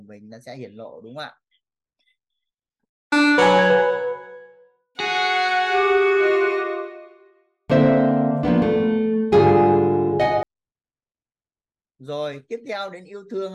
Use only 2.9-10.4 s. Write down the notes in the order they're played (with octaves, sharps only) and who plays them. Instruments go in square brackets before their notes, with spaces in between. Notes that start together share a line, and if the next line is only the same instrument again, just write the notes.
[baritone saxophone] D4
[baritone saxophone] F#3 [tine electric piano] B4 G#5
[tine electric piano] G#6
B4
[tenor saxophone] F#4 [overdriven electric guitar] G#4 [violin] F#5
[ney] G4
[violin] F4 D#5
[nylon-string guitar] D3 A#3 C4 C5 E5
F3 A#3 B3 D4
A3
G#2 D3 G3 F4 G#4 G#5
D#5 F#5 G#5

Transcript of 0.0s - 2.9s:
mình nó sẽ hiển lộ đúng không ạ?